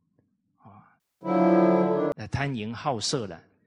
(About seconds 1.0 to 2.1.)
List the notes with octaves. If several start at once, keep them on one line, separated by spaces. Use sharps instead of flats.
D3 F3 F#3 E4
D#3 D4